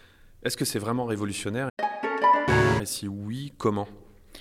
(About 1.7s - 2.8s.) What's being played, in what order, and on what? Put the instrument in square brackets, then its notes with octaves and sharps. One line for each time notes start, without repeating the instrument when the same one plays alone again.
[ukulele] D#5 G#5
C#4 A4 A#4
D5 B5
D4 D5
[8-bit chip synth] D#2 A2 C#3 [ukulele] F#4 C#5 A#5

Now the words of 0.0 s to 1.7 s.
Est-ce que c'est vraiment révolutionnaire?